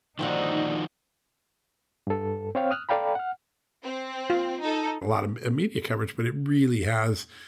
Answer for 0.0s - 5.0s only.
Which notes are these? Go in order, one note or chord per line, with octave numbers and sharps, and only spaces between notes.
D3 D#3 F3 A#3 C4 D#4 F#4
G2 A4
C4 C#5 F5 G5 F6
D#6 F6 F#6
A4 D5 F5 G5 A#5 B5
F#5 F6
C4
F4
D#4 A4